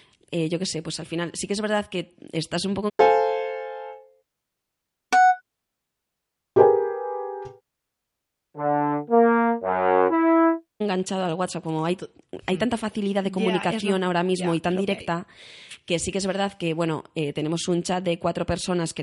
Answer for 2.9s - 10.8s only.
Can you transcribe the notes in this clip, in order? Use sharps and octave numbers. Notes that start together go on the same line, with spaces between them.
A4 C5 F5 G#5
F#5
G4 G#4 A#4 B4 G5 G#5
D3
A#3
F#2
E4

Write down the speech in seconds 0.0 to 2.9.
eh, yo qué sé, pues al final sí que es verdad que estás un poco